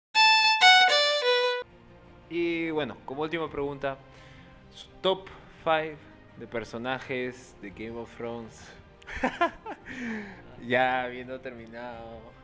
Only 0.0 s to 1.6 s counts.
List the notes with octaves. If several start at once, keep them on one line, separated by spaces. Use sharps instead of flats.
A5
F#5
D5
B4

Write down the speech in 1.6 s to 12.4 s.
Y bueno, como última pregunta, top 5 de personajes de Game of Thrones. ya habiendo terminado